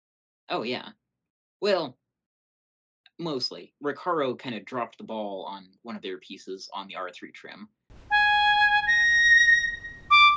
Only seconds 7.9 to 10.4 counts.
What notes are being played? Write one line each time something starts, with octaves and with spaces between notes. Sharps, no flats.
G#5
A#6
D6